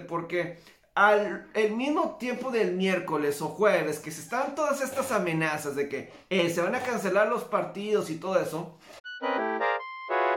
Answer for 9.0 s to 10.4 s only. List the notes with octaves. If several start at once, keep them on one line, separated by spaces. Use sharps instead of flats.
F#6
C4 C#4 A#4 B4 D#5 F#6
A3 E4 G4
G#4 A#4 C5 D5 F5 A#5
C6
F4 F#4 G#4 B4 C#5 E5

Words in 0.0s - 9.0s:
Porque al el mismo tiempo del miércoles o jueves que se están todas estas amenazas de que eh, se van a cancelar los partidos y todo eso,